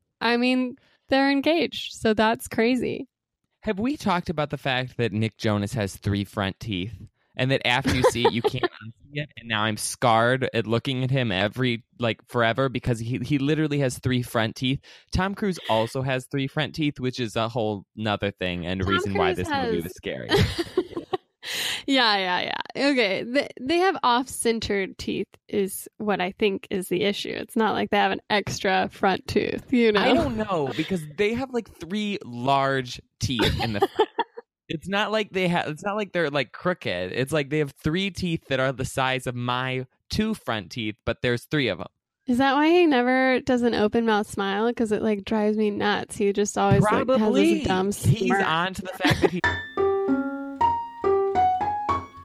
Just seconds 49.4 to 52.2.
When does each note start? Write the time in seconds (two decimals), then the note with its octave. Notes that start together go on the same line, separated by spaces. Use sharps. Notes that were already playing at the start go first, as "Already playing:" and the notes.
49.44 A6
49.77 G4
50.08 C#4
50.61 A#5
51.04 G4
51.35 F#5
51.61 G#5
51.89 C#6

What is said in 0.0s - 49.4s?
I mean, they're engaged. So that's crazy. Have we talked about the fact that Nick Jonas has three front teeth? And that after you see it, you can't unsee it. And now I'm scarred at looking at him every like forever because he he literally has three front teeth. Tom Cruise also has three front teeth, which is a whole nother thing and a Tom reason why Cruise this movie has- was scary. yeah, yeah, yeah. Okay. They, they have off centered teeth, is what I think is the issue. It's not like they have an extra front tooth, you know? I don't know because they have like three large teeth in the front. it's not like they have it's not like they're like crooked. It's like they have three teeth that are the size of my two front teeth, but there's three of them. Is that why he never does an open mouth smile? Because it like drives me nuts. He just always like, has Probably this dumb he's on to the fact that he